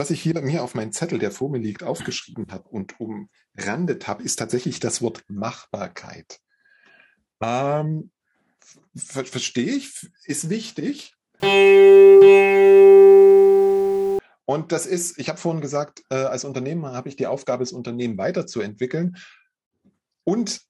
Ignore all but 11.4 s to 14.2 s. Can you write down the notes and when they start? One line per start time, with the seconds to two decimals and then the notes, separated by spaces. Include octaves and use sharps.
11.43 G3
12.21 G3